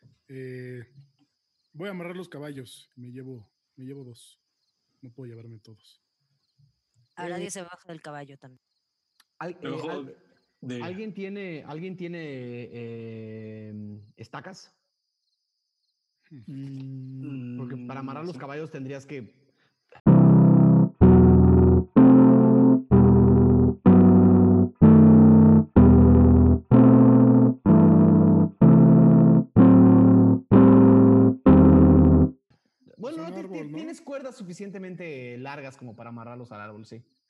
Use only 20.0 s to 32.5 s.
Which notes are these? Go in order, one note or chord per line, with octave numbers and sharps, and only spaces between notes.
C3 E3 G3
E2 B2 F#3
C3 F#3 A3 C4
E2 B2 G3
G2 F#3 B3
F#2 D#3 A3
E2 B2 G3 B3
B2 A3 C4
G2 E3 A3
C3 E3 A3
A2 F#3 C4
A2 G3 C4
E2 D#3 G3 C4